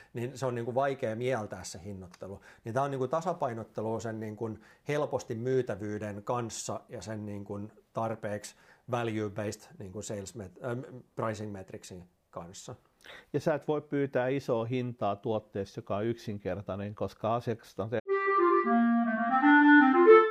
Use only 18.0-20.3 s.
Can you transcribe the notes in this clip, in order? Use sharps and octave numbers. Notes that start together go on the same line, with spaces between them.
G4
G4
F4
G4
A#3
A3
A#3
C4
D4
D4
C4
F4
A4